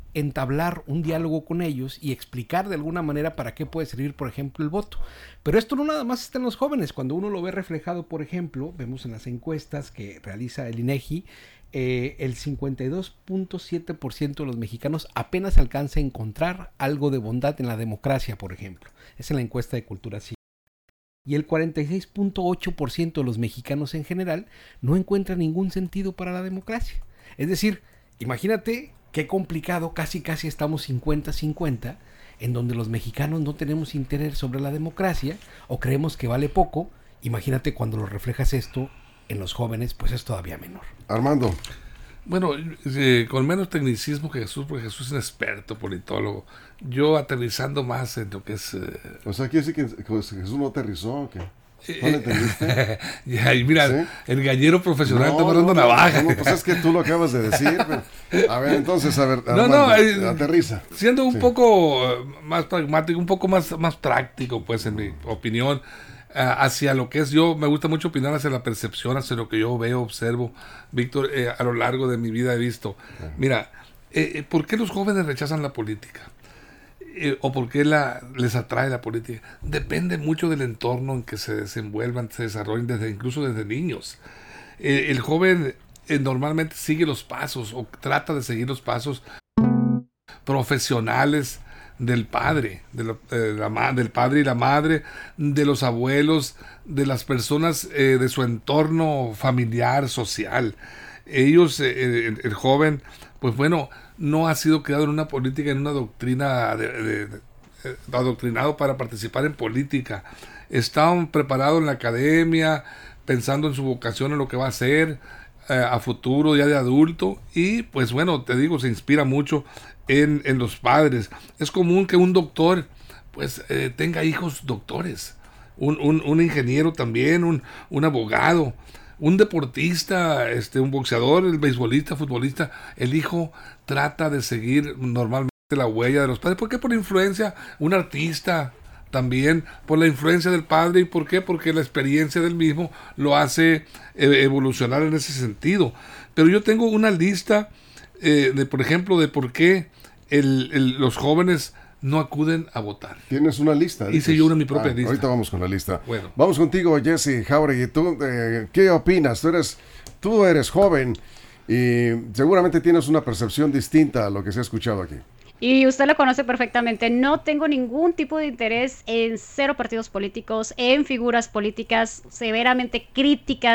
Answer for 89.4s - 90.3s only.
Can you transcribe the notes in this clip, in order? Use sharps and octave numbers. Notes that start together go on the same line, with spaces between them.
C3 A3 B3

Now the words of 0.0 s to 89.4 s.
entablar un diálogo con ellos y explicar de alguna manera para qué puede servir, por ejemplo, el voto. Pero esto no nada más está en los jóvenes. Cuando uno lo ve reflejado, por ejemplo, vemos en las encuestas que realiza el INEGI, eh, el 52.7% de los mexicanos apenas alcanza a encontrar algo de bondad en la democracia, por ejemplo. Es en la encuesta de cultura cívica. Y el 46.8% de los mexicanos en general no encuentra ningún sentido para la democracia. Es decir, imagínate qué complicado, casi casi estamos 50-50, en donde los mexicanos no tenemos interés sobre la democracia o creemos que vale poco. Imagínate cuando lo reflejas esto en los jóvenes, pues es todavía menor. Armando. Bueno, eh, con menos tecnicismo que Jesús, porque Jesús es un experto politólogo. Yo aterrizando más en lo que es... Eh, o sea, quiere decir que Jesús no aterrizó, ¿qué? ¿No le entendiste? y mira, el gallero profesional está dando navaja. No, pues es que tú lo acabas de decir. A ver, entonces, a ver, no, no, eh, aterriza. Siendo un poco eh, más pragmático, un poco más, más práctico, pues, en mi opinión, eh, hacia lo que es, yo me gusta mucho opinar hacia la percepción, hacia lo que yo veo, observo, Víctor, a lo largo de mi vida he visto. Mira, ¿por qué los jóvenes rechazan la política? Eh, o por qué la, les atrae la política. Depende mucho del entorno en que se desenvuelvan, se desarrollen, desde, incluso desde niños. Eh, el joven eh, normalmente sigue los pasos o trata de seguir los pasos